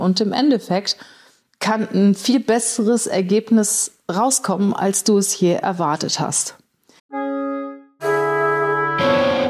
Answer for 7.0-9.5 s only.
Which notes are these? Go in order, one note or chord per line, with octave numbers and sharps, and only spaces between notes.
C#4 G#4
D3 E4 G#4 E5
F3 B3 C4 D4 C#5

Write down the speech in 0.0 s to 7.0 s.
Und im Endeffekt kann ein viel besseres Ergebnis rauskommen, als du es je erwartet hast.